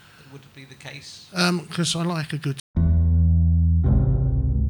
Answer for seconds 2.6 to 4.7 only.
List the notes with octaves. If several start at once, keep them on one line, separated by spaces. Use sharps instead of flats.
E2
G#1 C#2 C3